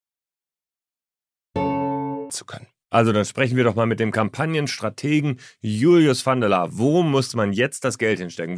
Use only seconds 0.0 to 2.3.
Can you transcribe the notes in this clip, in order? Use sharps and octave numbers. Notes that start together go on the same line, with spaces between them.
C#3 A4 C#5